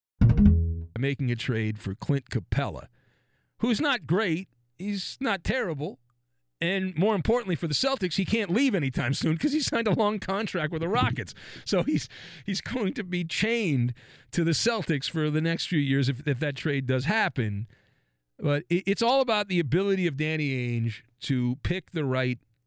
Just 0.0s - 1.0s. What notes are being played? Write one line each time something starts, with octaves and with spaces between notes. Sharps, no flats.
A#2
D#3
G#3
E2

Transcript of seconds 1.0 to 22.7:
making a trade for Clint Capela, who's not great. He's not terrible. And more importantly for the Celtics, he can't leave anytime soon because he signed a long contract with the Rockets. so he's he's going to be chained to the Celtics for the next few years if, if that trade does happen. But it, it's all about the ability of Danny Ainge to pick the right